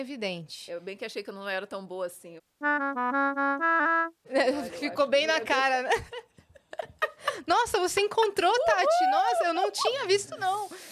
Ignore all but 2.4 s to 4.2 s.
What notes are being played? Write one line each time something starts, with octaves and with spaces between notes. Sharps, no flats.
D4
C#4
B3
C#4
C#4
E4
D4
E4